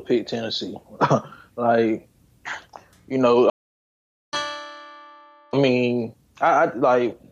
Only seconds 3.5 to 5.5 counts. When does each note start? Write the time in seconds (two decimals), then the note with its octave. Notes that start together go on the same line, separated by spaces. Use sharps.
4.33 D4 E4 E5